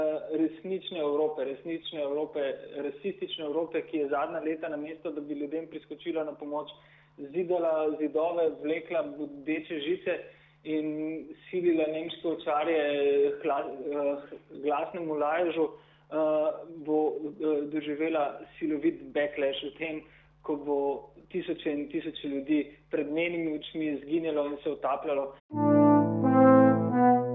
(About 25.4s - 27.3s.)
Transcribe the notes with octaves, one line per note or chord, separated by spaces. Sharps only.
A2 E3 D4
C4
B2 B3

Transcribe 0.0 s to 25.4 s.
resnične Evrope, resnične Evrope, rasistične Evrope, ki je zadnja leta na mesto, da bi ljudem priskočila na pomoč, zidala zidove, vlekla bodeče žice. In silila nemške očarje glasnemu lažu, uh, uh, bo uh, doživela silovit backlash v tem, ko bo tisoče in tisoče ljudi pred njenimi očmi izginjalo in se utapljalo